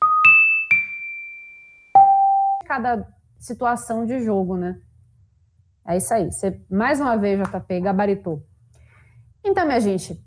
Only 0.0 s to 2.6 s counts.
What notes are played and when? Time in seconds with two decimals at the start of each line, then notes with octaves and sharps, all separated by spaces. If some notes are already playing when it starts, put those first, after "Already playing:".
0.02 D#6
0.25 E7
0.71 D7
1.95 G5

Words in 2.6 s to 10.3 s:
cada situação de jogo, né? É isso aí. Você, mais uma vez, JP, gabaritou. Então, minha gente,